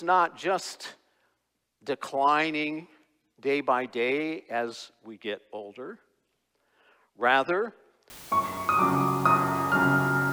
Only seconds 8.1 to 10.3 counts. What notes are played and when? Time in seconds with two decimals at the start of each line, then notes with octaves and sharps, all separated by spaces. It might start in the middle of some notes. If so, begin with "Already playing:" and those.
8.32 F#2 C#6
8.69 D#6
8.78 C#3 F#3 D6
9.25 F#2 D#6
9.72 C#3 F#3 F6